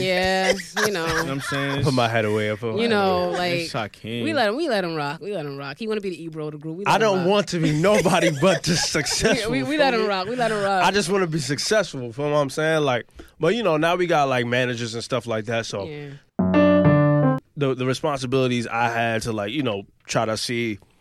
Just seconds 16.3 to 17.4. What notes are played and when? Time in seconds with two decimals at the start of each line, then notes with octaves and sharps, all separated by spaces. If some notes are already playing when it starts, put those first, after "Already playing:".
16.39 F#2
16.54 D4
16.85 D3 D4
17.23 C4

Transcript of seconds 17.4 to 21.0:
the the responsibilities I had to like, you know, try to see